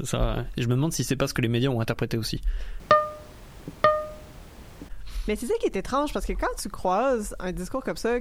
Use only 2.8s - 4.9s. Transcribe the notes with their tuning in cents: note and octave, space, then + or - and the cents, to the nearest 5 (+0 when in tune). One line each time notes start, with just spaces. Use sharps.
D#5 -45
D#5 -30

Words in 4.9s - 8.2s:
Mais c'est ça qui est étrange parce que quand tu croises un discours comme ça